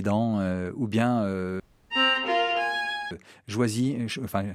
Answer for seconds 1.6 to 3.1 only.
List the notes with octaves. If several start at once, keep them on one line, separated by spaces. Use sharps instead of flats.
C4 A#5
F4 A#4
G#5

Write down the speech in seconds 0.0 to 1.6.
dents, euh, ou bien